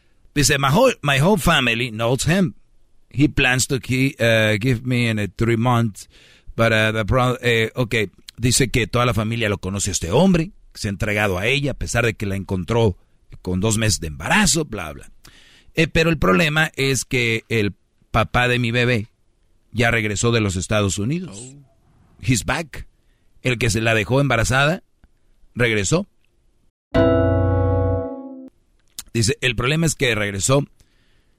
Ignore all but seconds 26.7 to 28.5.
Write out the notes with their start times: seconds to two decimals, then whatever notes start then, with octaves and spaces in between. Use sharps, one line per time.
26.94 A#1 F#2 C4 C#4 E4 B4 E5